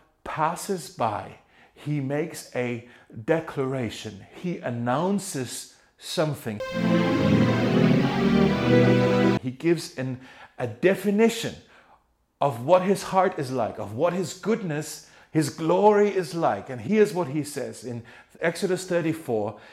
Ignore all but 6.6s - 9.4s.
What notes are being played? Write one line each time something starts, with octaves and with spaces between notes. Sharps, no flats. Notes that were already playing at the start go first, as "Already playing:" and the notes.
Already playing: C5
A#2 F3 A3 C4 E4
F#2 D#3 G#3 C#4
A#2 G3 B3 E4
C3 E3 G#3 B3 F#4
C#3 F#3 A#3 C#4 G4
D#2 D#3 G3 A#3 G4
B2 G3 B3 E4 B4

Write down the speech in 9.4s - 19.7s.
He gives an, a definition of what his heart is like, of what his goodness, his glory is like. And here's what he says in Exodus 34.